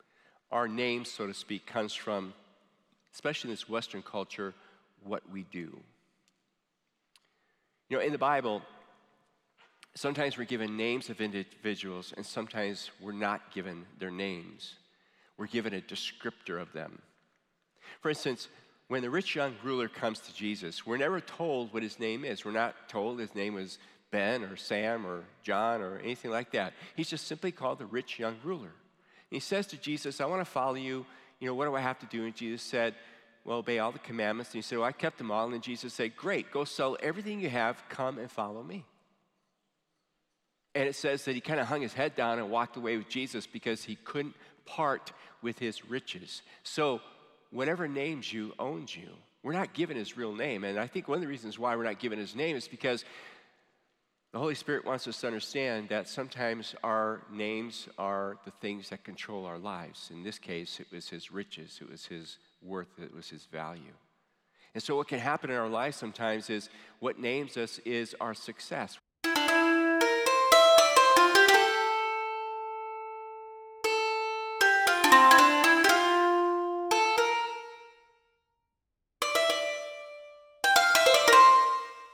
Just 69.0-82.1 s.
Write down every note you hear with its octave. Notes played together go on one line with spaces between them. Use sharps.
E4
D4
E4
A#4
C5
E5
D5
C5
F4
G4
G4
A4
A4
G4
F4
D4
C4
E4
D4
E4
G4
F4
A4
A#4
D5
E5
D5
G5
F5
E5
C5
D5
A#4
C5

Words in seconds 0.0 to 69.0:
our name, so to speak, comes from, especially in this Western culture, what we do. You know, in the Bible, Sometimes we're given names of individuals, and sometimes we're not given their names. We're given a descriptor of them. For instance, when the rich young ruler comes to Jesus, we're never told what his name is. We're not told his name was Ben or Sam or John or anything like that. He's just simply called the rich young ruler. And he says to Jesus, I want to follow you. You know, what do I have to do? And Jesus said, Well, obey all the commandments. And he said, Well, I kept them all. And Jesus said, Great, go sell everything you have, come and follow me. And it says that he kind of hung his head down and walked away with Jesus because he couldn't part with his riches. So, whatever names you owns you. We're not given his real name. And I think one of the reasons why we're not given his name is because the Holy Spirit wants us to understand that sometimes our names are the things that control our lives. In this case, it was his riches, it was his worth, it was his value. And so, what can happen in our lives sometimes is what names us is our success.